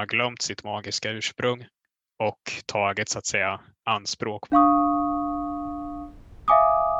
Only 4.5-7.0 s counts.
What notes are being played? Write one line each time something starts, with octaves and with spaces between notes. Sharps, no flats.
D4 F5 C#6 D#6
E5 F5 G#5 D6 D#6